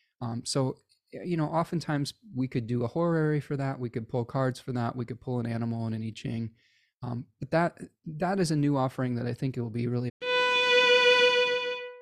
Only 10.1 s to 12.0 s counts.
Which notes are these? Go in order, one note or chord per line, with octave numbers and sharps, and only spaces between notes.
B4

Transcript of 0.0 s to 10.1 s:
Um, so, you know, oftentimes we could do a horary for that. We could pull cards for that. We could pull an animal and an I Ching. Um, but that that is a new offering that I think it will be really